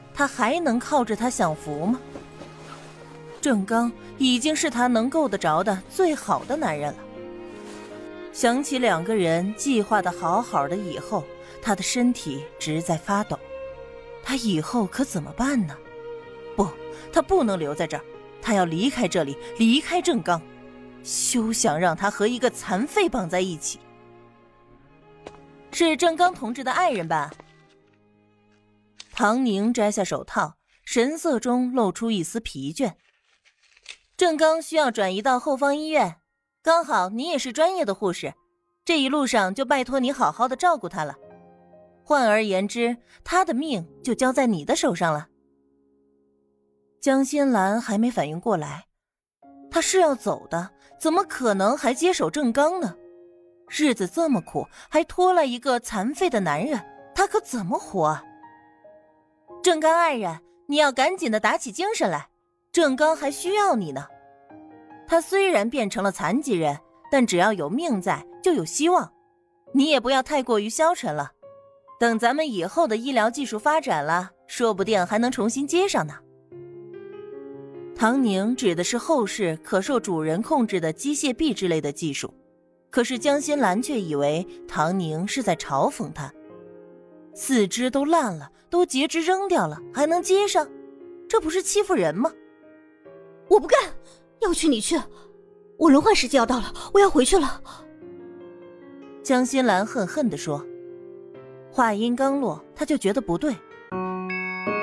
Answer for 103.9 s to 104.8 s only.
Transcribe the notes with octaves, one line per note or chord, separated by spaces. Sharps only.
F#3 C#6
G#6 C#7 E7
G#3 C#6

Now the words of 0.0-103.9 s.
他还能靠着他享福吗？郑刚已经是他能够得着的最好的男人了。想起两个人计划的好好的以后，他的身体直在发抖。他以后可怎么办呢？不，他不能留在这儿，他要离开这里，离开郑刚。休想让他和一个残废绑在一起。是郑刚同志的爱人吧？唐宁摘下手套，神色中露出一丝疲倦。郑刚需要转移到后方医院，刚好你也是专业的护士，这一路上就拜托你好好的照顾他了。换而言之，他的命就交在你的手上了。江心兰还没反应过来，他是要走的，怎么可能还接手郑刚呢？日子这么苦，还拖了一个残废的男人，他可怎么活？啊？郑刚爱人，你要赶紧的打起精神来，郑刚还需要你呢。他虽然变成了残疾人，但只要有命在，就有希望。你也不要太过于消沉了，等咱们以后的医疗技术发展了，说不定还能重新接上呢。唐宁指的是后世可受主人控制的机械臂之类的技术。可是江心兰却以为唐宁是在嘲讽他，四肢都烂了，都截肢扔掉了，还能接上？这不是欺负人吗？我不干，要去你去，我轮换时间要到了，我要回去了。江心兰恨恨地说。话音刚落，他就觉得不对，